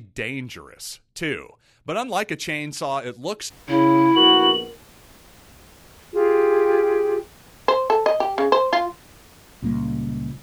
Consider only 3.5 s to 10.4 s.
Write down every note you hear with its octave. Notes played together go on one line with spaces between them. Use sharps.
C#3 E4
A#1 B3 F#4 A#4 F#7
F4 G4 G#4
C5
A4
D#5
G4
C#3
C5
F4
C#2 A#2 G3 A#3